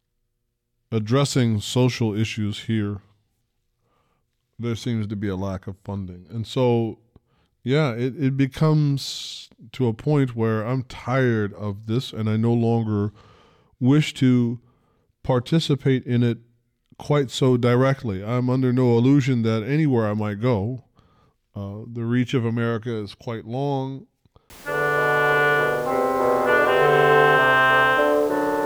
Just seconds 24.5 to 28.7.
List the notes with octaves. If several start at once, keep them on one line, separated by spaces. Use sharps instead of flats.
E2 D3 D4
B2
C2
B2
E2 C3 C4
B2
E2 D3 D4
C3 C4
D3
C3 C4
D2
C3
D2
D3
F#2 D3 D4